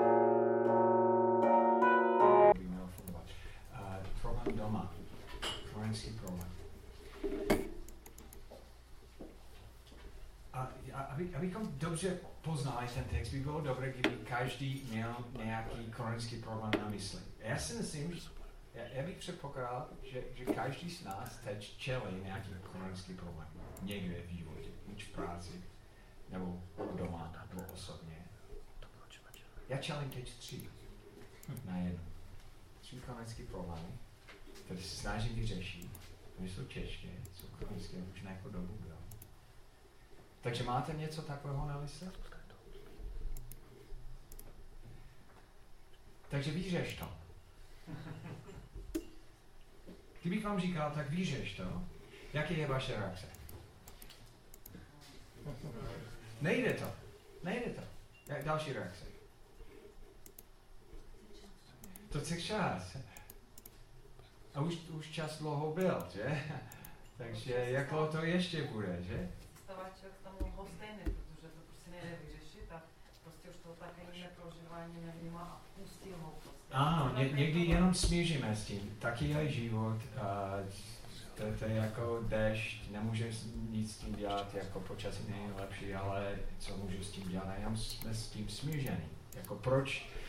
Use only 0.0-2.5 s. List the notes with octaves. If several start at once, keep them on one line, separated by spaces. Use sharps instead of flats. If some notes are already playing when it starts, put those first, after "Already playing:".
Already playing: A#2 F#3 G#4 A#4
A#2 F#3
A#2 F#3 A#4
B4
B2 G#3 A#4